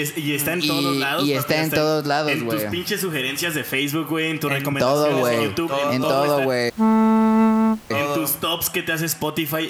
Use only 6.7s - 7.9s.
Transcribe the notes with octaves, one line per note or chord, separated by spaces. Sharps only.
A3